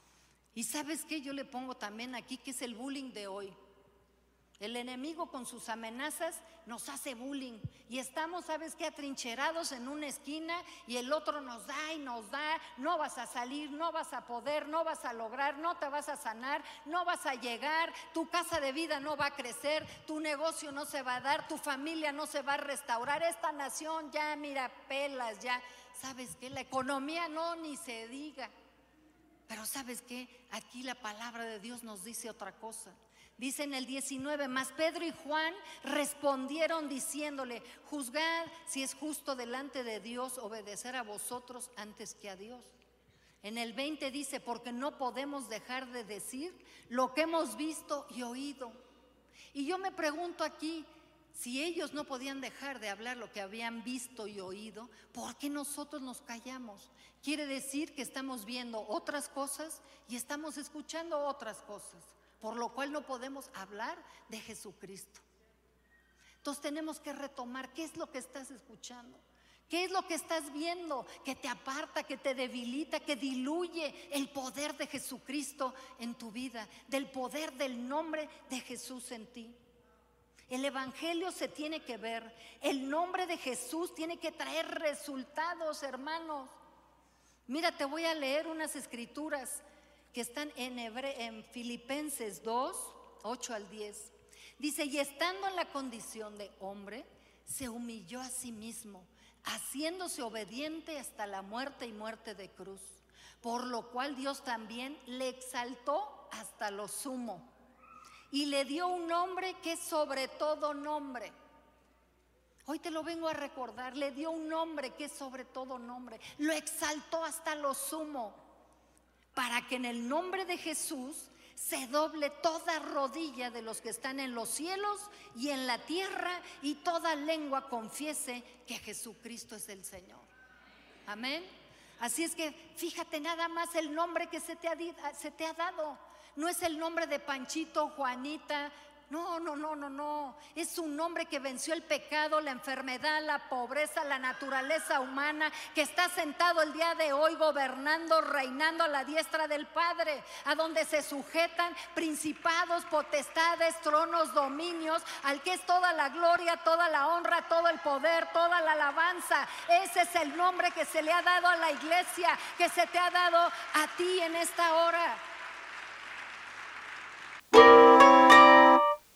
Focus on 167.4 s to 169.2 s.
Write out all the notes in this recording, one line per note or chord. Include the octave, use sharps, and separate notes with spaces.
C4 E4 A4 A#4 D5
C#5
D5 A#5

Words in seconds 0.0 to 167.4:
Y sabes qué, yo le pongo también aquí que es el bullying de hoy. El enemigo con sus amenazas nos hace bullying y estamos, ¿sabes qué? Atrincherados en una esquina y el otro nos da y nos da, no vas a salir, no vas a poder, no vas a lograr, no te vas a sanar, no vas a llegar, tu casa de vida no va a crecer, tu negocio no se va a dar, tu familia no se va a restaurar, esta nación ya, mira, pelas, ya, ¿sabes qué? La economía no, ni se diga. Pero ¿sabes qué? Aquí la palabra de Dios nos dice otra cosa. Dice en el 19, más Pedro y Juan respondieron diciéndole, juzgad si es justo delante de Dios obedecer a vosotros antes que a Dios. En el 20 dice, porque no podemos dejar de decir lo que hemos visto y oído. Y yo me pregunto aquí, si ellos no podían dejar de hablar lo que habían visto y oído, ¿por qué nosotros nos callamos? Quiere decir que estamos viendo otras cosas y estamos escuchando otras cosas por lo cual no podemos hablar de Jesucristo. Entonces tenemos que retomar qué es lo que estás escuchando. ¿Qué es lo que estás viendo que te aparta, que te debilita, que diluye el poder de Jesucristo en tu vida, del poder del nombre de Jesús en ti? El Evangelio se tiene que ver, el nombre de Jesús tiene que traer resultados, hermanos. Mira, te voy a leer unas escrituras que están en, en Filipenses 2, 8 al 10. Dice, y estando en la condición de hombre, se humilló a sí mismo, haciéndose obediente hasta la muerte y muerte de cruz, por lo cual Dios también le exaltó hasta lo sumo y le dio un nombre que es sobre todo nombre. Hoy te lo vengo a recordar, le dio un nombre que es sobre todo nombre, lo exaltó hasta lo sumo para que en el nombre de Jesús se doble toda rodilla de los que están en los cielos y en la tierra y toda lengua confiese que Jesucristo es el Señor. Amén. Así es que fíjate nada más el nombre que se te ha, se te ha dado. No es el nombre de Panchito, Juanita, no, no, no, no, no. Es un hombre que venció el pecado, la enfermedad, la pobreza, la naturaleza humana, que está sentado el día de hoy gobernando, reinando a la diestra del Padre, a donde se sujetan principados, potestades, tronos, dominios, al que es toda la gloria, toda la honra, todo el poder, toda la alabanza. Ese es el nombre que se le ha dado a la iglesia, que se te ha dado a ti en esta hora.